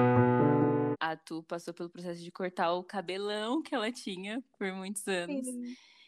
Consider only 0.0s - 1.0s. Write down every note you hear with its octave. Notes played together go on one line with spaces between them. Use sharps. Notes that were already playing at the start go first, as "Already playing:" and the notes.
Already playing: B2 B3
B2
D3
D3